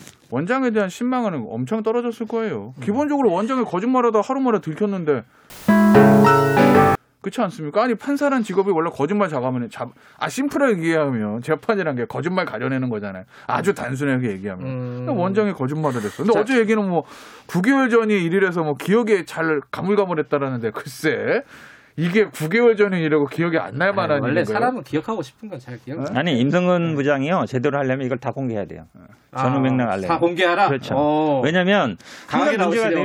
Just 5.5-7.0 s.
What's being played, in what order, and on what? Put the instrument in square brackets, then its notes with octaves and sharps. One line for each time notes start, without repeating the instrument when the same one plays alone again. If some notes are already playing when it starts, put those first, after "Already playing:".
[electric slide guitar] G#3 F#4 [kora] E4
[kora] A2 C#3 A3
[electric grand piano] A#5 E6 F#6
[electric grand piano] G3 B3 D4 [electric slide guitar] C#5 G5 G#5
[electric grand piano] G1 [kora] G4 A4 [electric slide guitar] D5